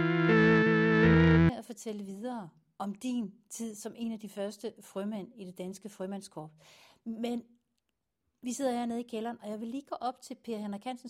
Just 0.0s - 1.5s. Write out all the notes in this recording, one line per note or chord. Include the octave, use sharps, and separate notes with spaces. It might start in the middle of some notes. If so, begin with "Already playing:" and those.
Already playing: E3 F4
A3 A4
E3
E2 A#4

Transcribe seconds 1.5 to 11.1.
at fortælle videre om din tid som en af de første frømænd i det danske frømandskorps. Men vi sidder hernede i kælderen, og jeg vil lige gå op til Per Henrik Hansen,